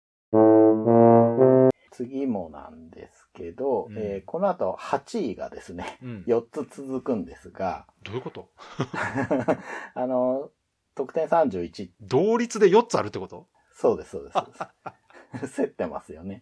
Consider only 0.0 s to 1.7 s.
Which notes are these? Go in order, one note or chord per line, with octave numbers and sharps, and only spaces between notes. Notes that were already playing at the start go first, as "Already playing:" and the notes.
A2
A#2
C3